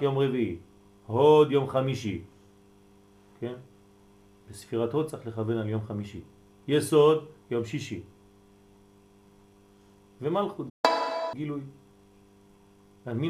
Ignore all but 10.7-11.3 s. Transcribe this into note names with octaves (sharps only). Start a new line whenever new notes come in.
E4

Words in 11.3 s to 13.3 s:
גילוי. מי